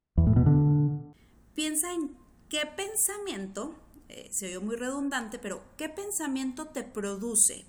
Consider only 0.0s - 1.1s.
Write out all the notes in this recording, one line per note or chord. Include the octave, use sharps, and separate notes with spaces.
E2
A2
B2
D3